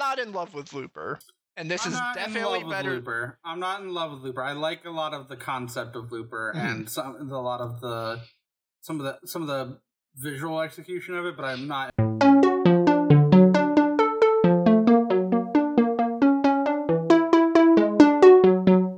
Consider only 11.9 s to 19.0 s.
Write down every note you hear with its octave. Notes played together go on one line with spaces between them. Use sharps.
A2
C#4
F#4
F3
D4
D3
F#3
D4
D4
A4
A4
F3
A3
A#3
F#3
A#3
D4
A#3
A#3
C#4
C#4
D4
E3
E4
E4
E4
G#3
D4
F#4
F#3
F#3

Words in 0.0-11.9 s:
not in love with Looper, and this I'm is definitely better. Looper. I'm not in love with Looper. I like a lot of the concept of Looper Mhm. and some a lot of the some of the some of the visual execution of it, but I'm not